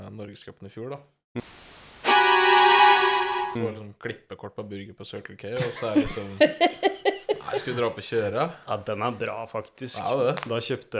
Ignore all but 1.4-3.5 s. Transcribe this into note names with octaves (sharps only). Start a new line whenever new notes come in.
F#4 G4 G#5 A#5 B5